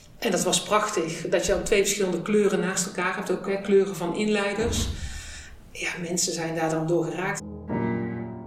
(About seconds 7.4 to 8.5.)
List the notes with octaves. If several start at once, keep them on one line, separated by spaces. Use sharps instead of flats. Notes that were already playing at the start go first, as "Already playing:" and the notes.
Already playing: E1 D#3 G#3
F#2 A#2 D3 G3 A#3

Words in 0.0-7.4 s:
en dat was prachtig, dat je dan twee verschillende kleuren naast elkaar hebt, ook hè, kleuren van inleiders. Ja, mensen zijn daar dan door geraakt.